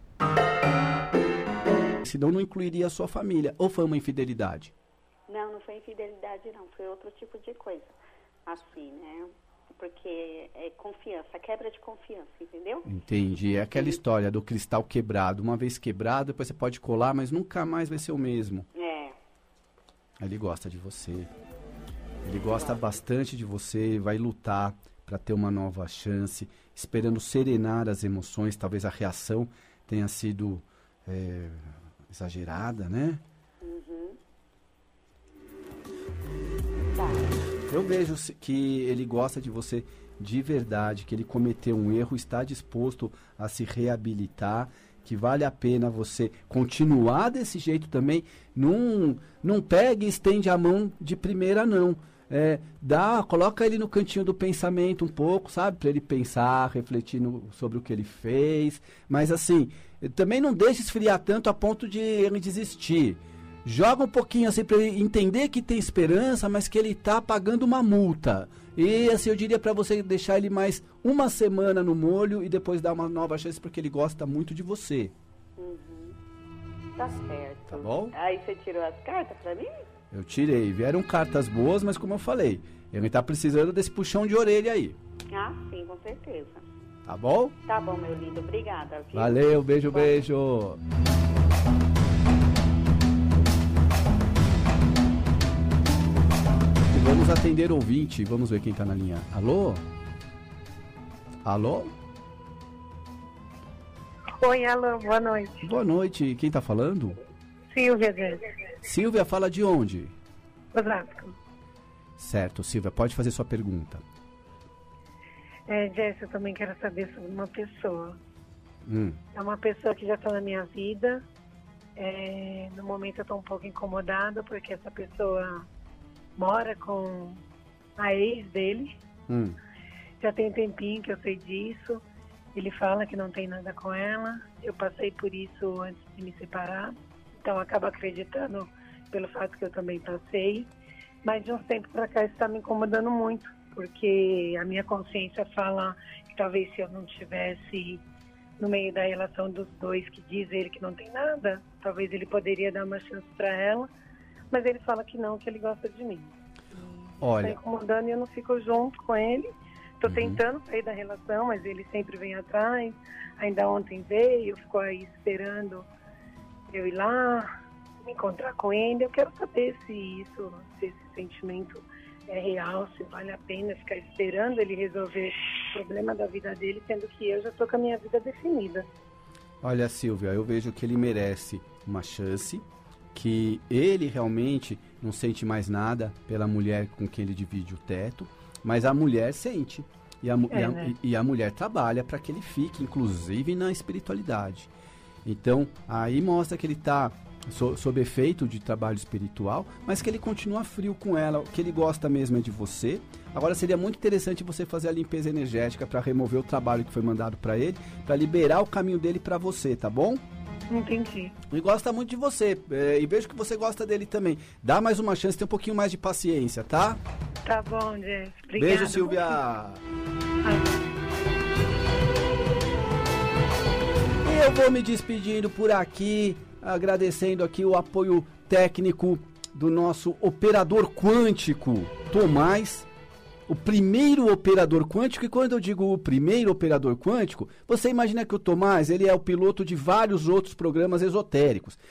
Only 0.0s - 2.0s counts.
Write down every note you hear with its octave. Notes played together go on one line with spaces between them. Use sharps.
G2 D#3 D#6 E6
A4 C5 F5 A#6 F#7
D#2 D3 C#4 E6 D7
E3 F3 C4 A4
G#2
F3 F#3 G#3 A3 D4 E4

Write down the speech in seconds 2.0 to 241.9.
senão não incluiria a sua família. Ou foi uma infidelidade? Não, não foi infidelidade, não. Foi outro tipo de coisa. Assim, né? Porque é confiança, quebra de confiança, entendeu? Entendi. É aquela história do cristal quebrado. Uma vez quebrado, depois você pode colar, mas nunca mais vai ser o mesmo. É. Ele gosta de você. Ele gosta bastante de você, vai lutar para ter uma nova chance, esperando serenar as emoções. Talvez a reação tenha sido é, exagerada, né? Tá. Eu vejo que ele gosta de você de verdade, que ele cometeu um erro, está disposto a se reabilitar, que vale a pena você continuar desse jeito também. Não, não pegue e estende a mão de primeira, não. É, dá, coloca ele no cantinho do pensamento um pouco, sabe? Para ele pensar, refletir no- sobre o que ele fez. Mas assim, também não deixe esfriar tanto a ponto de ele desistir. Joga um pouquinho assim para ele entender que tem esperança, mas que ele tá pagando uma multa. E assim eu diria para você deixar ele mais uma semana no molho e depois dar uma nova chance porque ele gosta muito de você. Tá certo. Tá bom? Aí você tirou as cartas pra mim? Eu tirei, vieram cartas boas, mas como eu falei, ele tá precisando desse puxão de orelha aí. Ah, sim, com certeza. Tá bom? Tá bom, meu lindo. Obrigada. Viu? Valeu, beijo, beijo. E vamos atender ouvinte, vamos ver quem tá na linha. Alô? Alô? Oi, alô, boa noite. Boa noite, quem tá falando? Silvia, gente. Silvia fala de onde? Osasco. Certo, Silvia, pode fazer sua pergunta. É, Jess, eu também quero saber sobre uma pessoa. Hum, É uma pessoa que já está na minha vida. É, no momento eu estou um pouco incomodada porque essa pessoa mora com a ex dele. hum, Já tem um tempinho que eu sei disso. Ele fala que não tem nada com ela. Eu passei por isso antes de me separar. Então acaba acreditando pelo fato que eu também passei. Mas de uns tempos para cá isso está me incomodando muito, porque a minha consciência fala que talvez se eu não tivesse no meio da relação dos dois, que diz ele que não tem nada, talvez ele poderia dar uma chance para ela. Mas ele fala que não, que ele gosta de mim. Está olha, incomodando e eu não fico junto com ele. Tô tentando sair da relação, mas ele sempre vem atrás. Ainda ontem veio, ficou aí esperando eu ir lá, me encontrar com ele. Eu quero saber se isso, se esse sentimento é real, se vale a pena ficar esperando ele resolver o problema da vida dele, sendo que eu já tô com a minha vida definida. olha, Silvia, eu vejo que ele merece uma chance, que ele realmente não sente mais nada pela mulher com quem ele divide o teto, mas a mulher sente. E a, É, e a- né? e a mulher trabalha para que ele fique, inclusive na espiritualidade. Então, aí mostra que ele está sob efeito de trabalho espiritual, mas que ele continua frio com ela. Que ele gosta mesmo é de você. Agora, seria muito interessante você fazer a limpeza energética para remover o trabalho que foi mandado para ele, para liberar o caminho dele para você, tá bom? Entendi. Ele gosta muito de você é, e vejo que você gosta dele também. Dá mais uma chance, tem um pouquinho mais de paciência, tá? Tá bom, Jess. Obrigada. Beijo, Silvia. Eu vou me despedindo por aqui, agradecendo aqui o apoio técnico do nosso operador quântico, Tomás, o primeiro operador quântico. E quando eu digo o primeiro operador quântico, você imagina que o Tomás ele é o piloto de vários outros programas esotéricos.